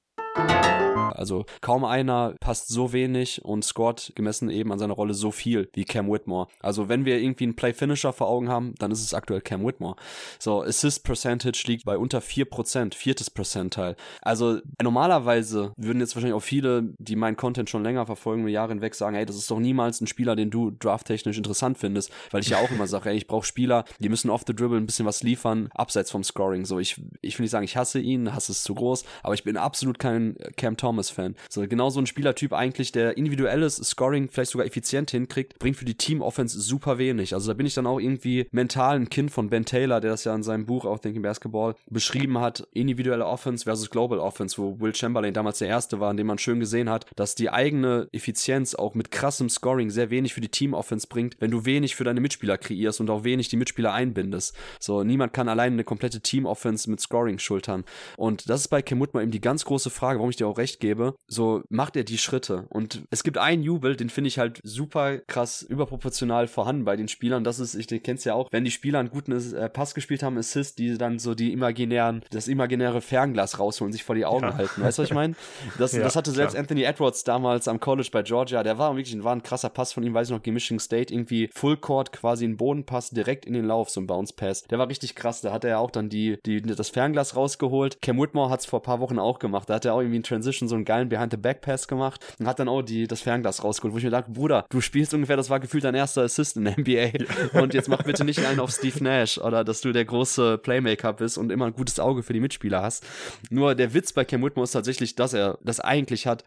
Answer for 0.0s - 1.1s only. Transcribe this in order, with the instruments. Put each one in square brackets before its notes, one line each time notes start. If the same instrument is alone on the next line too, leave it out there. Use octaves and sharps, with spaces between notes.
[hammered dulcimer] A4
[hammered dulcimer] A2 E3 A5 [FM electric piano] D#3 F4 B5 [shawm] A4
[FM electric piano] F2 B2 [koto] F3 E5 F#5 [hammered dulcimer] C#5 D#5
[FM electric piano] F#3 A4 C5 [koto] E5 A#5 [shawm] A5
[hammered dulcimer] C#4 [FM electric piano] G4
[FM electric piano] A2 [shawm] C6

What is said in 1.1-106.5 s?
Also kaum einer passt so wenig und scored gemessen eben an seiner Rolle so viel wie Cam Whitmore. Also wenn wir irgendwie einen Play-Finisher vor Augen haben, dann ist es aktuell Cam Whitmore. So, Assist Percentage liegt bei unter 4%, viertes Percentile. Also normalerweise würden jetzt wahrscheinlich auch viele, die meinen Content schon länger verfolgen, Jahre hinweg sagen, hey, das ist doch niemals ein Spieler, den du drafttechnisch interessant findest, weil ich ja auch immer sage, ey, ich brauche Spieler, die müssen off the dribble ein bisschen was liefern, abseits vom Scoring. So, ich, ich will nicht sagen, ich hasse ihn, hasse es zu groß, aber ich bin absolut kein Cam Thomas Fan. So, genau so ein Spielertyp eigentlich, der individuelles Scoring vielleicht sogar effizient hinkriegt, bringt für die Team Offense super wenig. Also da bin ich dann auch irgendwie mental ein Kind von Ben Taylor, der das ja in seinem Buch auch Thinking Basketball beschrieben hat, individuelle Offense versus Global Offense, wo Will Chamberlain damals der erste war, in dem man schön gesehen hat, dass die eigene Effizienz auch mit krassem Scoring sehr wenig für die Team Offense bringt, wenn du wenig für deine Mitspieler kreierst und auch wenig die Mitspieler einbindest. So, niemand kann allein eine komplette Team Offense mit Scoring schultern. Und das ist bei Kim Whitmer eben die ganz große Frage, warum ich dir auch recht gebe. So, macht er die Schritte? Und es gibt einen Jubel, den finde ich halt super krass überproportional vorhanden bei den Spielern. Das ist, ich den kenn's ja auch, wenn die Spieler einen guten äh, Pass gespielt haben, Assist, die dann so die imaginären, das imaginäre Fernglas rausholen, sich vor die Augen ja. halten. Weißt du, was ich meine? Das, ja, das hatte selbst klar. Anthony Edwards damals am College bei Georgia. Der war wirklich, war ein krasser Pass von ihm, weiß ich noch, gegen Michigan State, irgendwie Full Court, quasi ein Bodenpass direkt in den Lauf, so ein Bounce Pass. Der war richtig krass. Da hat er ja auch dann die, die, das Fernglas rausgeholt. Cam Whitmore hat's vor paar Wochen auch gemacht. Da hat er auch irgendwie in Transition so einen geilen Behind the Back Pass gemacht und hat dann auch die, das Fernglas rausgeholt, wo ich mir dachte, Bruder, du spielst ungefähr, das war gefühlt dein erster Assist in der NBA. Ja. Und jetzt mach bitte nicht einen auf Steve Nash oder dass du der große Playmaker bist und immer ein gutes Auge für die Mitspieler hast. Nur der Witz bei Cam Whitmore ist tatsächlich, dass er das eigentlich hat.